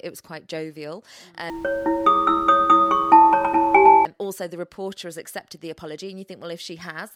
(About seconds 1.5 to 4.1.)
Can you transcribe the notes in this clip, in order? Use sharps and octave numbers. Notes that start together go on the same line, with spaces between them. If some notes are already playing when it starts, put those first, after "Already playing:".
Already playing: E4
C#5
E4
G#4 D#6
E4 E6
C#5 D#6
E4 D#6
G#4 C#6
E4 A5
C#5 A#5
A#5
E4 A5
G4 G#5
A5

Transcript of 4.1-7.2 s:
um, also the reporter has accepted the apology and you think well if she has